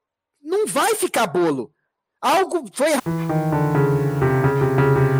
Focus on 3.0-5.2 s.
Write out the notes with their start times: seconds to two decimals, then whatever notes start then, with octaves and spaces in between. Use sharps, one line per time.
3.06 E3
3.29 D#3
3.52 D3
3.75 C#3
4.22 C3
4.44 C#3
4.61 C3
4.78 C#3
4.96 C3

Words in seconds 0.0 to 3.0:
não vai ficar bolo. Algo foi.